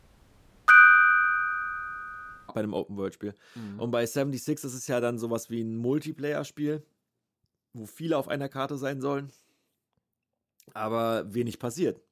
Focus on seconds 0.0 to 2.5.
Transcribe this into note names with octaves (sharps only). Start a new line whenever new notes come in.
D#6 F#6 G6 D7